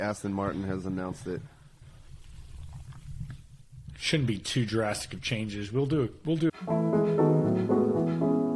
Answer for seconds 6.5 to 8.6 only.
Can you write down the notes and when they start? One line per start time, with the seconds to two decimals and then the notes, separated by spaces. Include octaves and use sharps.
6.60 F#3
6.67 E3 A3 E4
6.93 E3 G#3
7.06 E3
7.17 D#3 B3 D#4 F#4 A4
7.43 A2 F#3
7.69 G#3 A3 B3 F#4
7.94 E3 B3
8.20 G#3 C#4 E4 G#4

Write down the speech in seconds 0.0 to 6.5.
Aston Martin has announced it. Shouldn't be too drastic of changes. We'll do a, we'll do